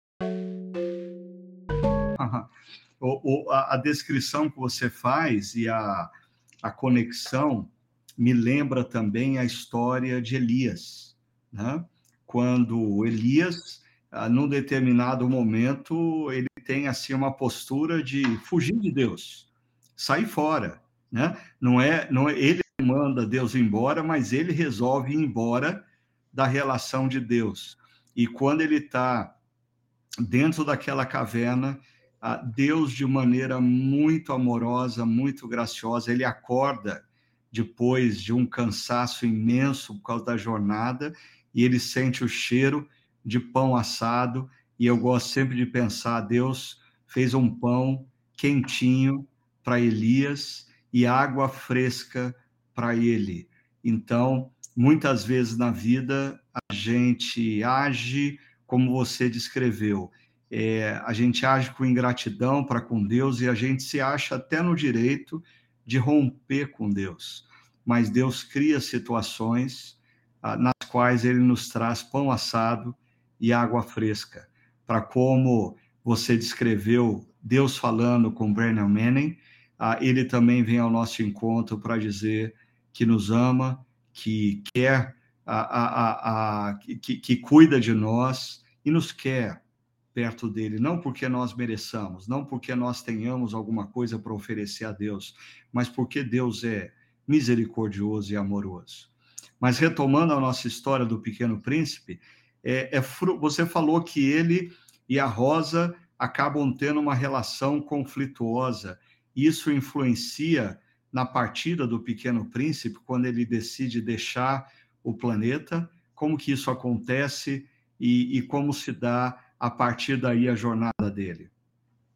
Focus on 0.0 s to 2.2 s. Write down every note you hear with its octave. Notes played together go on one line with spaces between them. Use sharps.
F#3 A4 E5
F4 C5
G#1 D3 A#4
F1 G#3 C#5 A5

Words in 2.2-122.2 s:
o, o, a, a, descrição que você faz e a, a conexão me lembra também a história de Elias, né? quando Elias ah, num determinado momento, ele tem assim uma postura de fugir de Deus, sair fora, né? Não é, não é ele manda Deus embora, mas ele resolve ir embora da relação de Deus. E quando ele está dentro daquela caverna, Deus de maneira muito amorosa, muito graciosa, ele acorda depois de um cansaço imenso por causa da jornada e ele sente o cheiro de pão assado, e eu gosto sempre de pensar: Deus fez um pão quentinho para Elias e água fresca para ele. Então, muitas vezes na vida, a gente age como você descreveu. É, a gente age com ingratidão para com Deus e a gente se acha até no direito de romper com Deus. Mas Deus cria situações ah, nas quais ele nos traz pão assado e água fresca, para como você descreveu Deus falando com Brennan Manning, ah, ele também vem ao nosso encontro para dizer que nos ama, que quer, a, a, a, que, que cuida de nós e nos quer perto dele, não porque nós mereçamos, não porque nós tenhamos alguma coisa para oferecer a Deus, mas porque Deus é misericordioso e amoroso. Mas retomando a nossa história do Pequeno Príncipe, é, é, você falou que ele e a Rosa acabam tendo uma relação conflituosa. Isso influencia na partida do Pequeno Príncipe, quando ele decide deixar o planeta? Como que isso acontece e, e como se dá a partir daí a jornada dele?